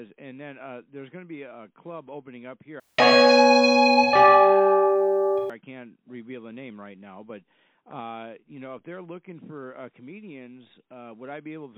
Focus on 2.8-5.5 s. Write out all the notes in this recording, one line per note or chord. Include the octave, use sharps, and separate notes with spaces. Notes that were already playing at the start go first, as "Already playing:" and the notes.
B3 C#5 G#5
G4 D5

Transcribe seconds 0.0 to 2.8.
is, and then uh, there's going to be a club opening up here.